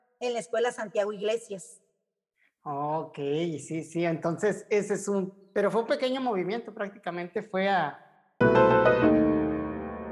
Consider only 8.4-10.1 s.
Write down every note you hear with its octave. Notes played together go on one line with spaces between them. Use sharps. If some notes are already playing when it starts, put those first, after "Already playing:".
C2 B2 F#3 A3 E4 B4
A4 C5
A4 C5
B4 D#5
D#2 D#3 A3 D#4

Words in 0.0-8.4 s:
en la Escuela Santiago Iglesias. Ok, sí, sí, entonces ese es un, pero fue un pequeño movimiento, prácticamente fue a,